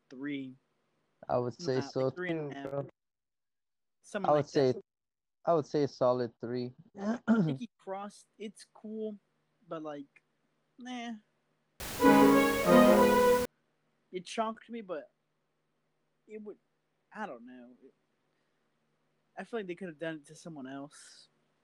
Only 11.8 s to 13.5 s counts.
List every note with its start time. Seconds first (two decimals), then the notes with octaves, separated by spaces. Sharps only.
12.01 D#3 G#3 C#4 B4
12.34 C#5
12.66 F3 G#3 B3 D#5
12.99 B4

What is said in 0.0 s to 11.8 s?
three. I would say so three too, and a half. bro. Something I would like say, that. I would say a solid three. Nikki Cross, it's cool, but like, nah.